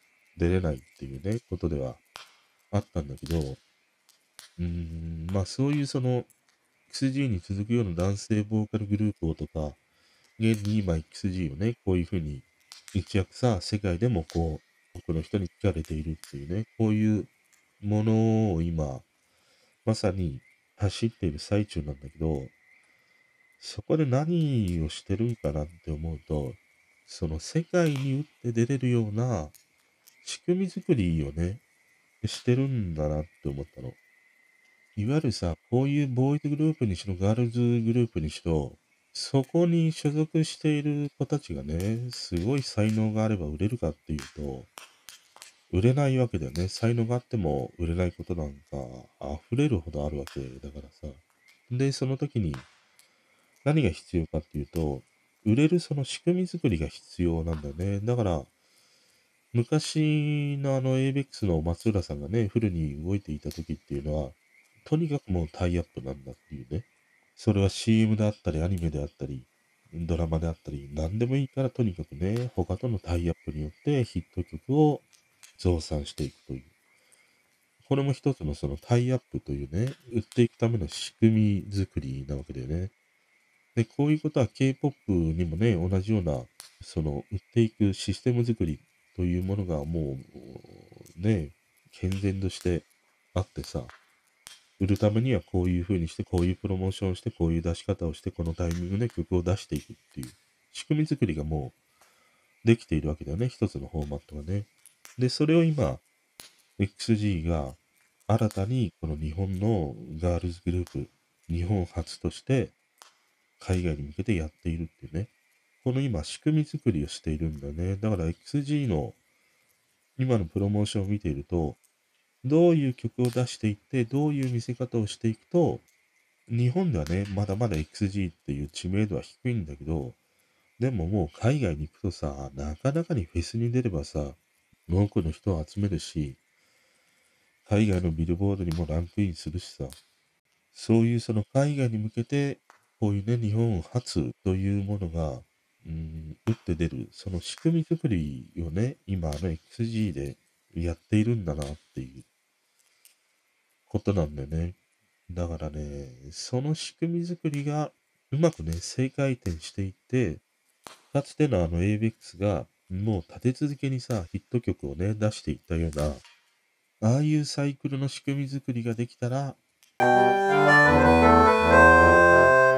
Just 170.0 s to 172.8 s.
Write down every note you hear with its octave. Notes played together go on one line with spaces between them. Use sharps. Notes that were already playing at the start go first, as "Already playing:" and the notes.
Already playing: B2 G5
G3
D3 F5
D5
E2 B4
C5
B4
A3 A4
B4
E2
C5
F2
C3